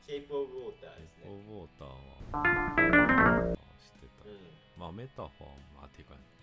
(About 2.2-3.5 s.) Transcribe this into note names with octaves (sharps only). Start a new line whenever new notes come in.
D3
F4
D3
A#1 E4
D4
A#2
C4
A3
A#1 A#3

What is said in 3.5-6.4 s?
知ってた、うん。まあメタファーもあていうか